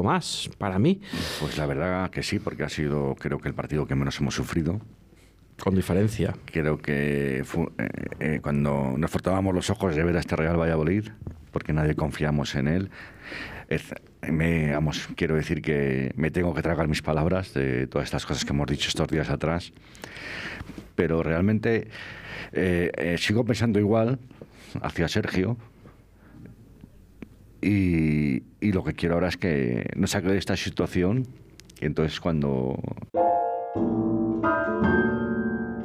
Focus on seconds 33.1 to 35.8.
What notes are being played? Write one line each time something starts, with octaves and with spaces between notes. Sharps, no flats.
A#4 C5 D5 F5 G#5 A5
A#1 A2 A#3
D5 E5 B5 D#6 F6 G6
A3 F4
F1 D2 A#2 F#3 A5 G6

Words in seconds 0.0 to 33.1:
más para mí. Pues la verdad que sí, porque ha sido creo que el partido que menos hemos sufrido. Con diferencia. Creo que eh, eh, cuando nos fortábamos los ojos de ver a este Real Valladolid, porque nadie confiamos en él, me, vamos, quiero decir que me tengo que tragar mis palabras de todas estas cosas que hemos dicho estos días atrás, pero realmente sigo pensando igual hacia Sergio. Y, lo que quiero ahora es que nos saque de esta situación entonces cuando